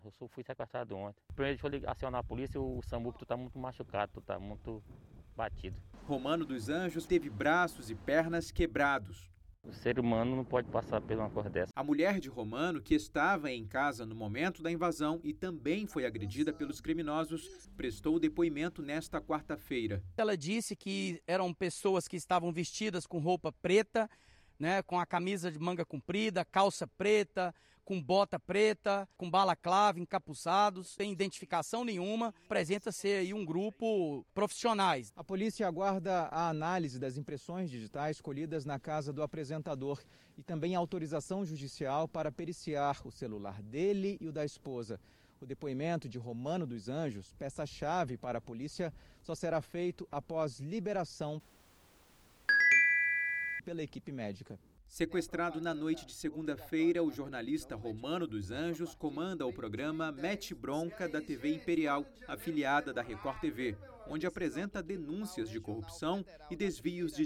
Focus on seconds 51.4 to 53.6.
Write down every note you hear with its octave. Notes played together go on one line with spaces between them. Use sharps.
G#6
B6
D7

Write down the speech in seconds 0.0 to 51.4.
Eu sou, fui sequestrado ontem. Primeiro deixa eu acionar a polícia, o SAMU, tu tá muito machucado, tu tá muito batido. Romano dos Anjos teve braços e pernas quebrados. O ser humano não pode passar por uma coisa dessa. A mulher de Romano, que estava em casa no momento da invasão e também foi agredida pelos criminosos, prestou depoimento nesta quarta-feira. Ela disse que eram pessoas que estavam vestidas com roupa preta, né, com a camisa de manga comprida, calça preta, com bota preta, com balaclava, encapuçados, sem identificação nenhuma. Apresenta-se aí um grupo profissionais. A polícia aguarda a análise das impressões digitais colhidas na casa do apresentador e também autorização judicial para periciar o celular dele e o da esposa. O depoimento de Romano dos Anjos, peça-chave para a polícia, só será feito após liberação